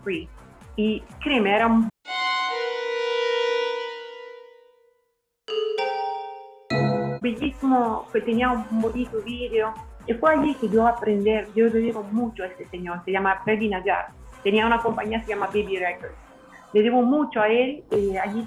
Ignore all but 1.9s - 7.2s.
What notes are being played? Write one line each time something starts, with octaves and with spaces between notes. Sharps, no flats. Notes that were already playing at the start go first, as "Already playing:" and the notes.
F#5 C6
A#4 B4
G#4 A4
C5 G5 A#5
C#2 G#3 B4 E5 E6 D#7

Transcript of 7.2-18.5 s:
bellísimo, que tenía un bonito vídeo. Y fue allí que yo aprendí, yo le debo mucho a este señor, se llama Freddy Nayar. Tenía una compañía que se llama Baby Records. Le debo mucho a él. Eh, allí